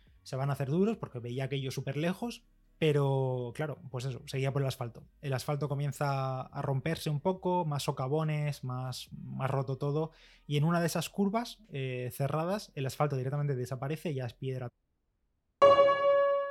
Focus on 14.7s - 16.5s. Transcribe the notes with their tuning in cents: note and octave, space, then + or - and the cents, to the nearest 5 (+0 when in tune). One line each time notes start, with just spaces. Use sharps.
C#5 +20